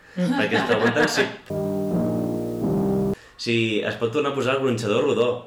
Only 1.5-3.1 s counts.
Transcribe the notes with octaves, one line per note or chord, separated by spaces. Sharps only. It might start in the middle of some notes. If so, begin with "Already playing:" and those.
Already playing: G2 D#3 G3 D#4
A#1 A#2 A#3 D#4
C2 C3 D#3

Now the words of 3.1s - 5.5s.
si es pot tornar a posar el gronxador rodó,